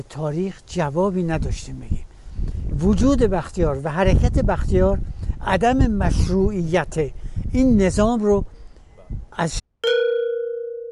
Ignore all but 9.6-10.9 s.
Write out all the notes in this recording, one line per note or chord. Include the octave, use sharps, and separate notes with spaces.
A#4 B4